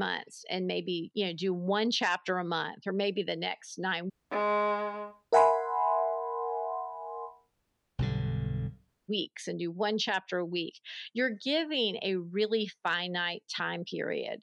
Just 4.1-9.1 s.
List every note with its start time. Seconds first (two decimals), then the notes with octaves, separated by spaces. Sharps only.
4.31 G#3
5.33 A#4 E5 F#5 G#5 B5 C6
7.99 B1 G2 D3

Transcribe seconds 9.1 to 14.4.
weeks and do one chapter a week you're giving a really finite time period.